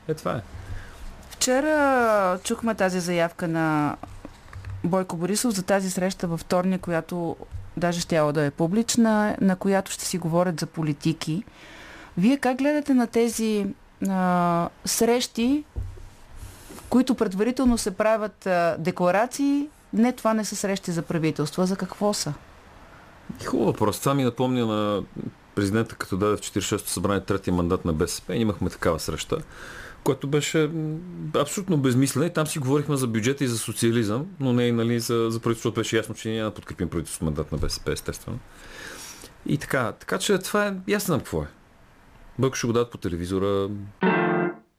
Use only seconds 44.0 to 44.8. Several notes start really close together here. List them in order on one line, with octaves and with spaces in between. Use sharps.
F#3 A3 D#3 F3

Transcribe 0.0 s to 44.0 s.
Е, това е. Вчера чухме тази заявка на Бойко Борисов за тази среща във вторник, която даже ще да е публична, на която ще си говорят за политики. Вие как гледате на тези а, срещи, които предварително се правят а, декларации? Не, това не са срещи за правителство. За какво са? Хубаво въпрос. Това ми напомня на президента, като даде в 46-то събрание третия мандат на БСП. Имахме такава среща което беше абсолютно безмислено. И там си говорихме за бюджета и за социализъм, но не и нали, за, за правителството. Беше ясно, че ние няма да подкрепим правителството мандат на БСП, естествено. И така. Така че това е... Знам какво е. Бък ще го дадат по телевизора.